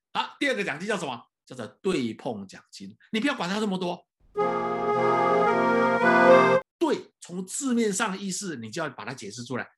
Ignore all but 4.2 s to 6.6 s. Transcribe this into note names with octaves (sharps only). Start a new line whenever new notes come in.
C3 F3 A#3 G#4
C3 F3 A#3
C3 F3 A#3 A#4
C3 F3 A#3 B4
C5